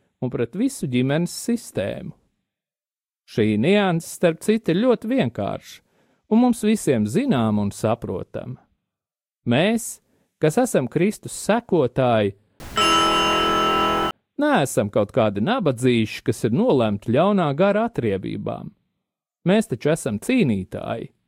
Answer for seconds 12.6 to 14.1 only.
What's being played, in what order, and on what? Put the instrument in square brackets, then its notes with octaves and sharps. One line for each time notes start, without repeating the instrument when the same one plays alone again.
[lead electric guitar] E3 G#3 [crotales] E6 F7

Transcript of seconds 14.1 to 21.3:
Neesam kaut kādi nabadzīši, kas ir nolemti ļaunā gara atriebībām. Mēs taču esam cīnītāji,